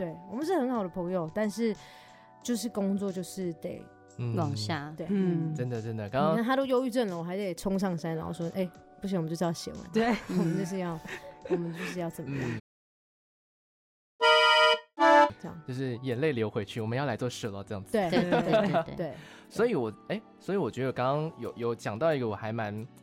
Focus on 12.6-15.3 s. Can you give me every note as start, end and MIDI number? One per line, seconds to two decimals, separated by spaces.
14.22 14.73 70
14.22 14.73 75
14.22 14.73 83
15.00 15.24 62
15.00 15.24 64
15.00 15.24 74